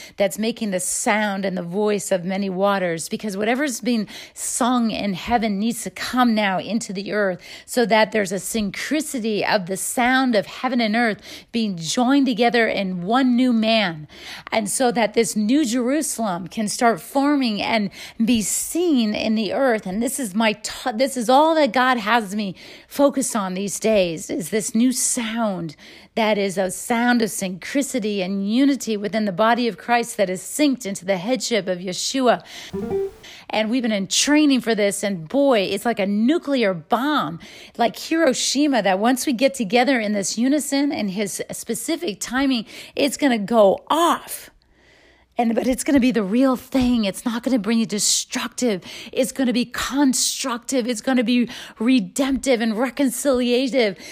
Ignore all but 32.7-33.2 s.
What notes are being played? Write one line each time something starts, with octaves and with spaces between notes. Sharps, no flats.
G3
A#3
G4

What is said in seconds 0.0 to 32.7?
that's making the sound and the voice of many waters? Because whatever's being sung in heaven needs to come now into the earth so that there's a synchronicity of the sound of heaven and earth being joined together in one new man. And so that this new Jerusalem can start forming and be seen in the earth. And this is my, t- this is all that God has me focused on these days is this new sound that is a sound of synchronicity and unity within the body of Christ that is synced into the headship of Yeshua.